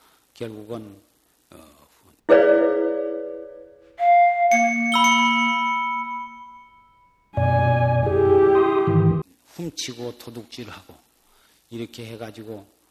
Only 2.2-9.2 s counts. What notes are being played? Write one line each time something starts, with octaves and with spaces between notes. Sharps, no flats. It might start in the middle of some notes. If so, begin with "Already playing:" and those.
E4 G#4 B4 C#5 D5 F5
F5
A#3 C#7
B5 E6 G7
C#7
F#2 B2 D5 G#5
E4 G4 G#4
C6 D#6
G#2 D#3 E3